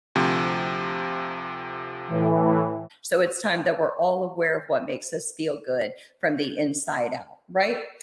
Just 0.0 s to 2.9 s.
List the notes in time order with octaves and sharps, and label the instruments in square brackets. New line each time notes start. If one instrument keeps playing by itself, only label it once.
[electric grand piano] D2 C3 F3
[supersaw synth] A2 E3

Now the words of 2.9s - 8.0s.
So it's time that we're all aware of what makes us feel good from the inside out, right?